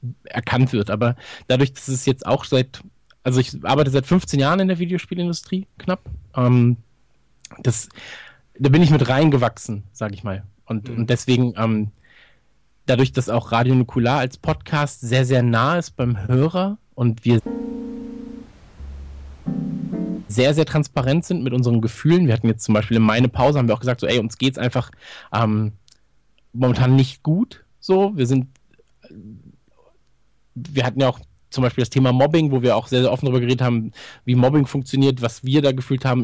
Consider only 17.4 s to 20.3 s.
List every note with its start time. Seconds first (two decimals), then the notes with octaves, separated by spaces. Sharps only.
17.46 A3 B3 C#4 A#4
18.79 C#2
19.46 D#3 E3 F#3 G3 A#3 C4
19.92 F3 F#3 A3 C#4 D#4